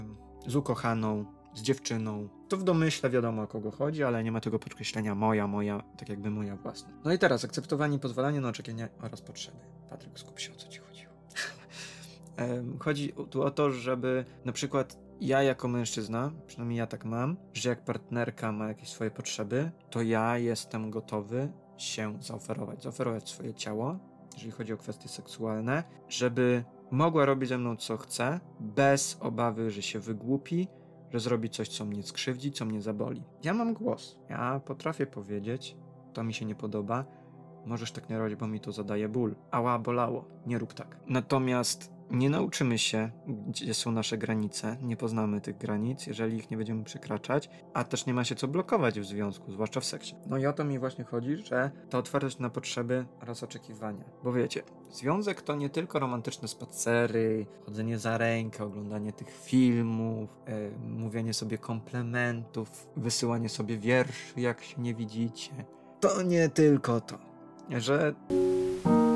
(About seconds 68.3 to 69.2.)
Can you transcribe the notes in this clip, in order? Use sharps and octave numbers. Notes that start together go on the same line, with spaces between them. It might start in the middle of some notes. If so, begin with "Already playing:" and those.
Already playing: B2 F#3 C#4
D#3 A#3 D#4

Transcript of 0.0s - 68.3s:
yy, z ukochaną, z dziewczyną. To w domyśle wiadomo o kogo chodzi, ale nie ma tego podkreślenia moja, moja, tak jakby moja własna. No i teraz akceptowanie pozwalanie na oczekiwania oraz potrzeby. Patryk, skup się o co ci chodziło. chodzi tu o to, żeby na przykład ja jako mężczyzna, przynajmniej ja tak mam, że jak partnerka ma jakieś swoje potrzeby, to ja jestem gotowy się zaoferować, zaoferować swoje ciało, jeżeli chodzi o kwestie seksualne, żeby mogła robić ze mną co chce, bez obawy, że się wygłupi, że zrobi coś, co mnie skrzywdzi, co mnie zaboli. Ja mam głos. Ja potrafię powiedzieć, to mi się nie podoba, możesz tak nie robić, bo mi to zadaje ból. Ała, bolało. Nie rób tak. Natomiast nie nauczymy się, gdzie są nasze granice, nie poznamy tych granic, jeżeli ich nie będziemy przekraczać, a też nie ma się co blokować w związku, zwłaszcza w seksie. No i o to mi właśnie chodzi, że ta otwartość na potrzeby oraz oczekiwania. Bo wiecie, związek to nie tylko romantyczne spacery, chodzenie za rękę, oglądanie tych filmów, e, mówienie sobie komplementów, wysyłanie sobie wierszy, jak się nie widzicie. To nie tylko to, że